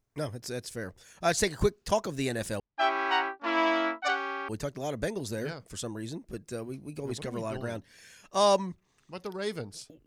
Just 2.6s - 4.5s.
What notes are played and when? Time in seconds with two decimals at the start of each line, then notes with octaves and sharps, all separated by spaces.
2.78 C#4 E4 G4 E5 G5
3.10 F#5 A#5
3.41 A#3 C#4 E4
4.03 C#4 G4 D5 F#5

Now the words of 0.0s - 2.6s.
No, that's that's fair. Uh, let's take a quick talk of the NFL.